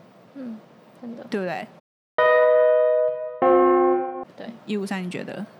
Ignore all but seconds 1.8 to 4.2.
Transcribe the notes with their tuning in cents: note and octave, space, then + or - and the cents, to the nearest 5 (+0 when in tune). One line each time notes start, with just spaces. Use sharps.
B4 +0 D#5 +0
C4 +0 F4 +45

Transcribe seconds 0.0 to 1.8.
嗯，真的，对不对？